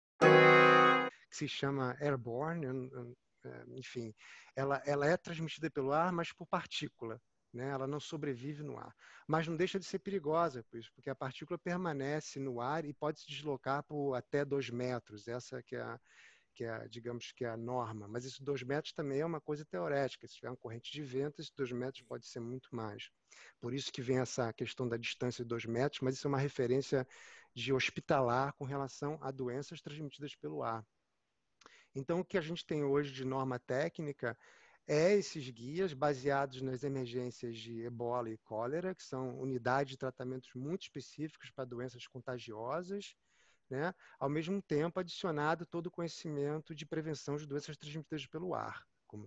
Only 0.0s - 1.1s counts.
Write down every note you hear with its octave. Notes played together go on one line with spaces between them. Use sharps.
D#3 F#3 C4 F#4 G#4 B4